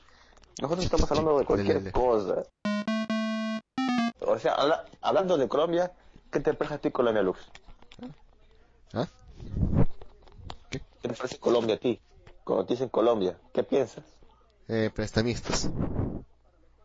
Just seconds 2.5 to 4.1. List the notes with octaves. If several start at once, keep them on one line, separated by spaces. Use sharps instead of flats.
G#3
A3
A3
C4
B3
A#3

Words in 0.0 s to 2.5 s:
Nosotros estamos hablando de cualquier cosa.